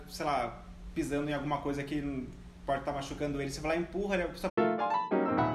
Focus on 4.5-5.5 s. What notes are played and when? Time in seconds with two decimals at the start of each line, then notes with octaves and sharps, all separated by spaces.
4.57 A3 F4 A4 A#4 E5 F5
4.78 D5 F5 G#5 C6
4.90 A5 B5
5.11 F#3 G3 A#3 C#4 D#4
5.25 G#2 A#3 C4 D#4 E6
5.37 D#2 A#2 E5 F#5 B5